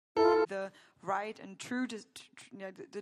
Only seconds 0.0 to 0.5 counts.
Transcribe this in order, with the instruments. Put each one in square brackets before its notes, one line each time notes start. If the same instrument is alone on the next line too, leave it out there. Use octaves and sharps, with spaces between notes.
[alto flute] E4 [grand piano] A4
[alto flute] F4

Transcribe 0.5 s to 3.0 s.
the right and true, yeah, the, the